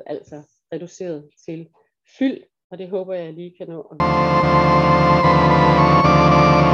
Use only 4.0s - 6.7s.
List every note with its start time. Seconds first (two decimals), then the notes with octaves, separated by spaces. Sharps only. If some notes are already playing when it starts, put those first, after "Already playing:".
Already playing: D#2 D3 F3 A3 C4 C5 C6
4.42 D#2 D3 F3 A3 C4
5.23 D#2 D3 F3 A3 C4 B4 B5
5.50 B4 B5
5.77 C#5 C#6
6.04 D#2 D3 F3 A3 C4 D5 D6
6.31 D5 D6
6.58 C#5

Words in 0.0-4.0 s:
altså reduceret til fyld, og det håber jeg lige kan nå at